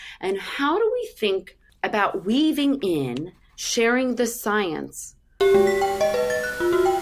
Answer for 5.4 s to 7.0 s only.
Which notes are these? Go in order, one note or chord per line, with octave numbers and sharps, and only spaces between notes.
G4
G#3
B6
G5
D#5
B4
A6
F#6
F4
F#4
G5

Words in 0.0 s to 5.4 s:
And how do we think about weaving in sharing the science